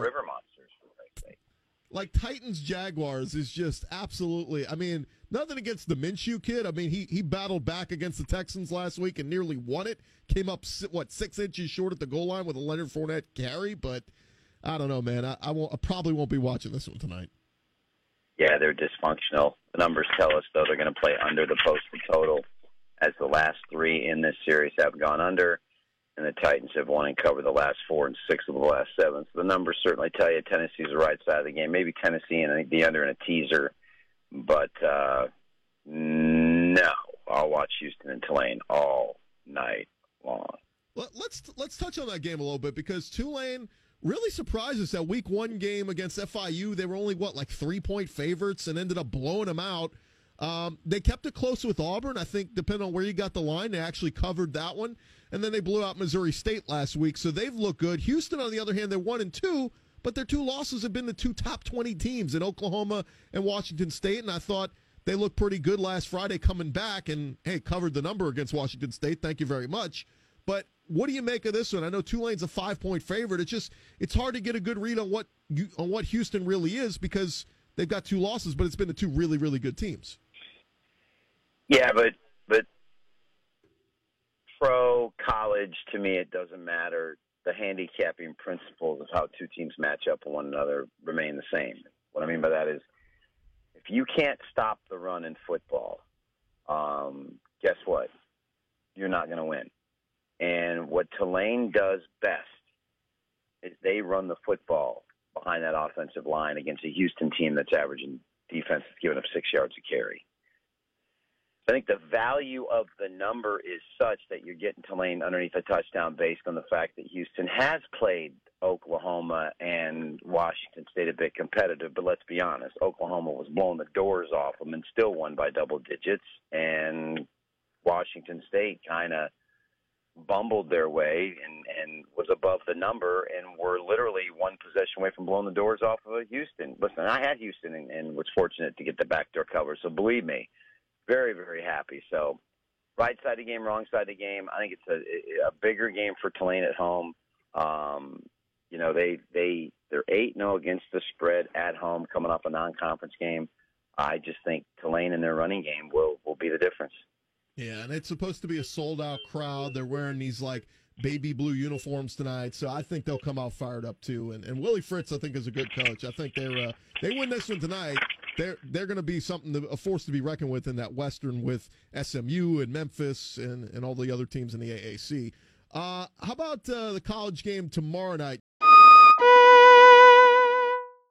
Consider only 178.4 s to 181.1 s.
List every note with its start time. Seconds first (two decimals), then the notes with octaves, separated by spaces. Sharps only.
178.64 D#6
179.22 B4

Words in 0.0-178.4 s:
River Monsters for Christ's sake. Like Titans Jaguars is just absolutely. I mean, nothing against the Minshew kid. I mean, he he battled back against the Texans last week and nearly won it. Came up what six inches short at the goal line with a Leonard Fournette carry, but I don't know, man. I, I won't. I probably won't be watching this one tonight. Yeah, they're dysfunctional. The numbers tell us though they're going to play under the posted total, as the last three in this series have gone under, and the Titans have won and covered the last four and six of the last seven. So the numbers certainly tell you Tennessee's the right side of the game. Maybe Tennessee and the under in a teaser, but uh, no, I'll watch Houston and Tulane all night long. Let, let's let's touch on that game a little bit because Tulane really surprised us that week one game against FIU. They were only what like three point favorites and ended up blowing them out. Um, they kept it close with Auburn. I think depending on where you got the line, they actually covered that one, and then they blew out Missouri State last week, so they've looked good. Houston, on the other hand, they're one and two, but their two losses have been the two top twenty teams in Oklahoma and Washington State, and I thought they looked pretty good last Friday coming back and hey covered the number against Washington State. Thank you very much. But what do you make of this one? I know Tulane's a five point favorite. It's just it's hard to get a good read on what you, on what Houston really is because they've got two losses, but it's been the two really really good teams. Yeah, but but pro college to me it doesn't matter. The handicapping principles of how two teams match up one another remain the same. What I mean by that is if you can't stop the run in football, um, guess what? You're not going to win. And what Tulane does best is they run the football behind that offensive line against a Houston team that's averaging defense that's giving up six yards a carry. I think the value of the number is such that you're getting Tulane underneath a touchdown based on the fact that Houston has played Oklahoma and Washington State a bit competitive. But let's be honest, Oklahoma was blowing the doors off them and still won by double digits. And Washington State kind of bumbled their way and, and was above the number and were literally one possession away from blowing the doors off of Houston. Listen, I had Houston and, and was fortunate to get the backdoor cover. So believe me, very, very happy. So, right side of the game, wrong side of the game. I think it's a, a bigger game for Tulane at home. Um, you know, they they they're eight zero against the spread at home, coming off a non-conference game. I just think Tulane in their running game will will be the difference. Yeah, and it's supposed to be a sold out crowd. They're wearing these like baby blue uniforms tonight, so I think they'll come out fired up too. And and Willie Fritz, I think, is a good coach. I think they're uh, they win this one tonight. They're they're going to be something to, a force to be reckoned with in that Western with SMU and Memphis and and all the other teams in the AAC. Uh, how about uh, the college game tomorrow night?